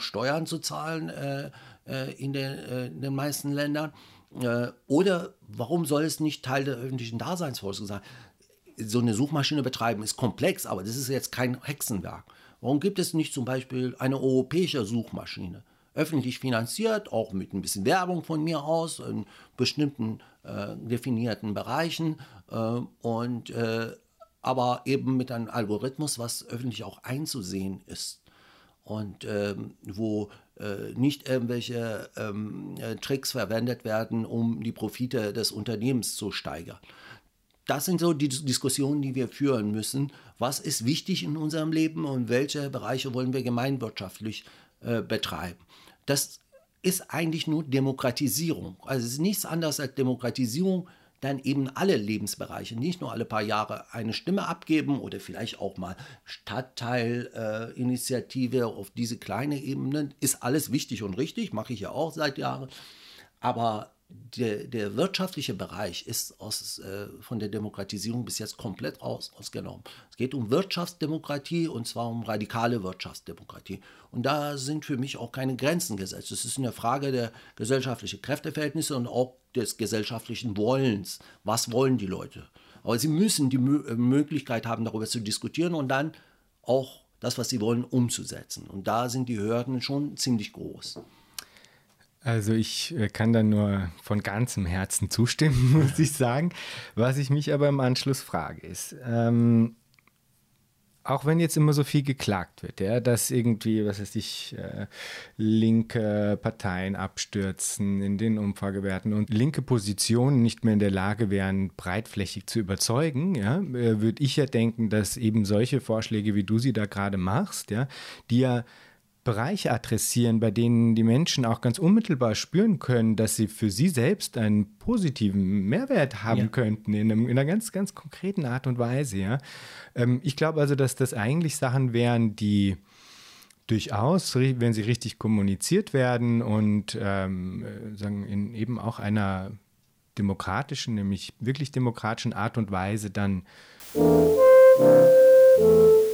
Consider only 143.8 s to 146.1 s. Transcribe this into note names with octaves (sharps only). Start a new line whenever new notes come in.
E2 E3 A#3 D4 A4
C5
C3 E3 A#3 D4 C5
E2 E3 A3 A4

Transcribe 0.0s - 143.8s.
Steuern zu zahlen äh, äh in, den, äh, in, den, meisten Ländern. Äh, oder warum soll es nicht Teil der öffentlichen Daseinsvorsorge sein? So eine Suchmaschine betreiben ist komplex, aber das ist jetzt kein Hexenwerk. Warum gibt es nicht zum Beispiel eine europäische Suchmaschine? Öffentlich finanziert, auch mit ein bisschen Werbung von mir aus in bestimmten äh, definierten Bereichen äh, und äh, aber eben mit einem Algorithmus, was öffentlich auch einzusehen ist und ähm, wo äh, nicht irgendwelche ähm, äh, Tricks verwendet werden, um die Profite des Unternehmens zu steigern. Das sind so die Diskussionen, die wir führen müssen. Was ist wichtig in unserem Leben und welche Bereiche wollen wir gemeinwirtschaftlich äh, betreiben? Das ist eigentlich nur Demokratisierung. Also es ist nichts anderes als Demokratisierung, dann eben alle Lebensbereiche, nicht nur alle paar Jahre eine Stimme abgeben oder vielleicht auch mal Stadtteilinitiative äh, auf diese kleine Ebene, ist alles wichtig und richtig, mache ich ja auch seit Jahren. Aber der, der wirtschaftliche Bereich ist aus, äh, von der Demokratisierung bis jetzt komplett raus, ausgenommen. Es geht um Wirtschaftsdemokratie und zwar um radikale Wirtschaftsdemokratie. Und da sind für mich auch keine Grenzen gesetzt. Es ist eine Frage der gesellschaftlichen Kräfteverhältnisse und auch des gesellschaftlichen Wollens. Was wollen die Leute? Aber sie müssen die Mö äh, Möglichkeit haben, darüber zu diskutieren und dann auch das, was sie wollen, umzusetzen. Und da sind die Hürden schon ziemlich groß. Also ich äh, kann da nur von ganzem Herzen zustimmen, muss ich sagen. Was ich mich aber im Anschluss frage ist, ähm, auch wenn jetzt immer so viel geklagt wird, ja, dass irgendwie, was weiß ich, äh, linke Parteien abstürzen in den Umfragewerten und linke Positionen nicht mehr in der Lage wären, breitflächig zu überzeugen, ja, äh, würde ich ja denken, dass eben solche Vorschläge, wie du sie da gerade machst, ja, die ja Bereiche adressieren, bei denen die Menschen auch ganz unmittelbar spüren können, dass sie für sie selbst einen positiven Mehrwert haben ja. könnten, in, einem, in, einer ganz, ganz konkreten Art und Weise. Ja. Ähm, ich glaube also, dass das eigentlich Sachen wären, die durchaus, wenn sie richtig kommuniziert werden und ähm, äh, sagen, in eben auch einer demokratischen, nämlich wirklich demokratischen Art und Weise dann